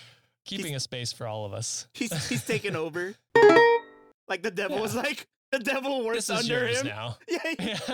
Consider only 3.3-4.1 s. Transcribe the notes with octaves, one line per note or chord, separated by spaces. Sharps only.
A#4
G#4
E4
A#4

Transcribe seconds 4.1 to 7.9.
Like the devil was like the devil works This is under yours him. now. Yeah, Yeah.